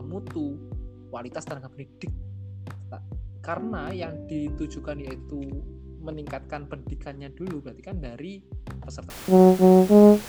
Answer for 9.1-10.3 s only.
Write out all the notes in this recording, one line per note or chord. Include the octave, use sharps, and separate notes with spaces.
F#3
F#3
G#3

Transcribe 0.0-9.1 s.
mutu kualitas tenaga pendidik. Nah, Karena yang ditujukan yaitu meningkatkan pendidikannya dulu berarti kan dari peserta